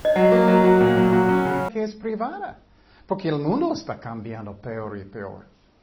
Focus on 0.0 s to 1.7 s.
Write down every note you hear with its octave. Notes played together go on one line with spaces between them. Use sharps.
D#5
F#3 F#5
A#3
F#3
F#4
A#2 F#5
F#3
F#4
C#4
C#3